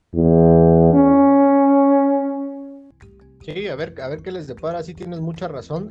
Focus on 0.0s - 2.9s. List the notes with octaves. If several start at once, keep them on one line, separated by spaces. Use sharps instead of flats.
E2
C#4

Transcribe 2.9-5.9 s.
Sí, a ver, a ver qué les depara. Sí tienes mucha razón.